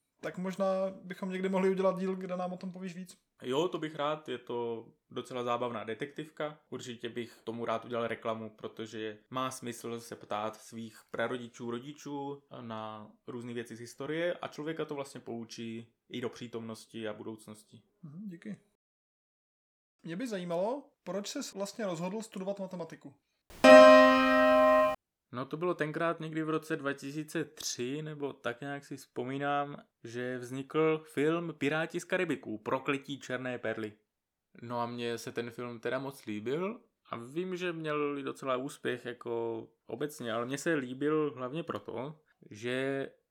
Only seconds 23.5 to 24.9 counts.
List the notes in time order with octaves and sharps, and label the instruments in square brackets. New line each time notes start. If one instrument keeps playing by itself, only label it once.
[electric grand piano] C4 D#5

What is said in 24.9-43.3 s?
No to bylo tenkrát někdy v roce 2003, nebo tak nějak si vzpomínám, že vznikl film Piráti z Karibiku, Prokletí černé perly. No a mně se ten film teda moc líbil a vím, že měl docela úspěch jako obecně, ale mně se líbil hlavně proto, že